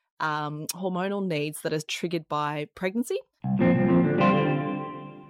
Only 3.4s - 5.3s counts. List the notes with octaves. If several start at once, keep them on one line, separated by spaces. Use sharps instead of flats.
C2
A#2 F3 C4
C2
A#2 F3 C4
D3
G3 C4 F4
D3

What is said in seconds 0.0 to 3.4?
um, hormonal needs that are triggered by pregnancy.